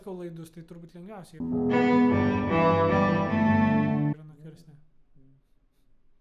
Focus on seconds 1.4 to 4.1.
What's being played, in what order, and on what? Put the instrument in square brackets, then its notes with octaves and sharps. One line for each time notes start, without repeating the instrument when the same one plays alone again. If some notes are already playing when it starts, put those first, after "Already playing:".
Already playing: [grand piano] E2
E1
[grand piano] E2 [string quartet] B3
[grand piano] E1
[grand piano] G1 [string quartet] G3
[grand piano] G1
[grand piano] G2 [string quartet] E3
[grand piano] G2
[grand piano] G1 [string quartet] G3
[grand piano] E3
[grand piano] G1 [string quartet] A3
[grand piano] G1
D3
D3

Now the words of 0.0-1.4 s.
sakau, laidus tai turbūt lengviausia